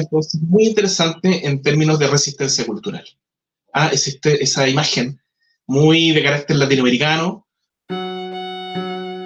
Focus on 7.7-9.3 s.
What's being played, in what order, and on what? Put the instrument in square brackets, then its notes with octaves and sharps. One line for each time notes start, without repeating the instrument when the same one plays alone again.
[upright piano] F#3 [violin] F#5
[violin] F#5
[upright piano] F#3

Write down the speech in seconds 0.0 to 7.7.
muy interesante en términos de resistencia cultural. Ah, existe esa imagen muy de carácter latinoamericano,